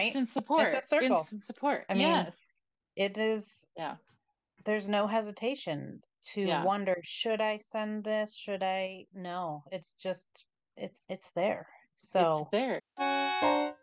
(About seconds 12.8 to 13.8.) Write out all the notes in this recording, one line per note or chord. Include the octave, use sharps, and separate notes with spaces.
C#4 F#4 F#5 G#5
D4 C5 A#5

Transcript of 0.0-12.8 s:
Instant support. circle. Instant support. I mean, yes. It is Yeah. there's no hesitation to Yeah. wonder should I send this? Should I? No, it's just it's it's there. So it's there.